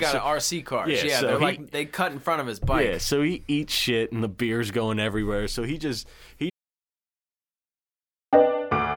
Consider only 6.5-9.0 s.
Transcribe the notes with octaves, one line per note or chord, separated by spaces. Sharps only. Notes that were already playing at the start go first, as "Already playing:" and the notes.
D4 B4 D#5 G5
D2 D6 D7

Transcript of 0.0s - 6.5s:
got so, RC cars. Yeah, Yeah, so they're he- like they cut in front of his bike. Yeah, so he eats shit and the beer's going everywhere. So he just he